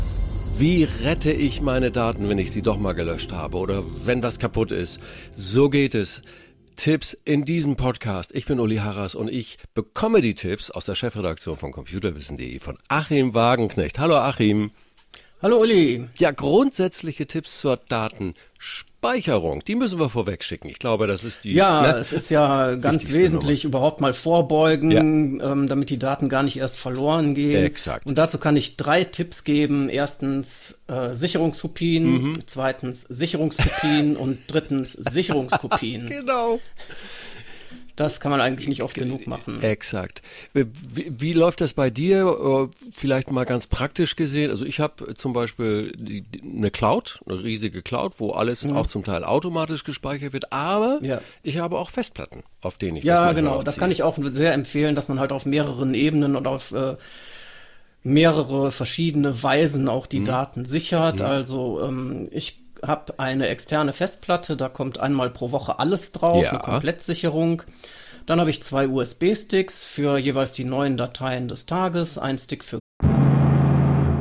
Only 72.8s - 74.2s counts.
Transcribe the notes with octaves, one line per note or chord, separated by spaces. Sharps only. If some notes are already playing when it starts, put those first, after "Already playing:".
E2 C#3 F#3 A3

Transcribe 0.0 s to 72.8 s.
Wie rette ich meine Daten, wenn ich sie doch mal gelöscht habe oder wenn was kaputt ist? So geht es. Tipps in diesem Podcast. Ich bin Uli Harras und ich bekomme die Tipps aus der Chefredaktion von computerwissen.de von Achim Wagenknecht. Hallo Achim. Hallo Uli. Ja, grundsätzliche Tipps zur Datenspeicherung, die müssen wir vorweg schicken. Ich glaube, das ist die. Ja, ne? es ist ja ganz wesentlich Nummer. überhaupt mal vorbeugen, ja. ähm, damit die Daten gar nicht erst verloren gehen. Exakt. Und dazu kann ich drei Tipps geben. Erstens äh, Sicherungskopien, mhm. zweitens Sicherungskopien und drittens Sicherungskopien. genau. Das kann man eigentlich nicht oft genug machen. Exakt. Wie, wie läuft das bei dir? Äh, vielleicht mal ganz praktisch gesehen. Also ich habe zum Beispiel eine Cloud, eine riesige Cloud, wo alles mhm. auch zum Teil automatisch gespeichert wird. Aber ja. ich habe auch Festplatten, auf denen ich ja, das Ja, genau. Das kann ich auch sehr empfehlen, dass man halt auf mehreren Ebenen und auf äh, mehrere verschiedene Weisen auch die mhm. Daten sichert. Mhm. Also ähm, ich habe eine externe Festplatte, da kommt einmal pro Woche alles drauf, ja. eine Komplettsicherung. Dann habe ich zwei USB-Sticks für jeweils die neuen Dateien des Tages, ein Stick für